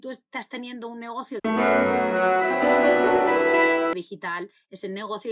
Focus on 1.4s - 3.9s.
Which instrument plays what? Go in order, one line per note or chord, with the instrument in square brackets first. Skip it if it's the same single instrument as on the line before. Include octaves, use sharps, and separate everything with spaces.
[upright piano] A3
[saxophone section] F#2 [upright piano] B3
[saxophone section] F#3
F#3
E4
[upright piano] C4
B3 D4
[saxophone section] E4
[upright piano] D4 F#4
[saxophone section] F#3
[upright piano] F#4 A4
[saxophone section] E4 [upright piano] G4 B4
[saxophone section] E4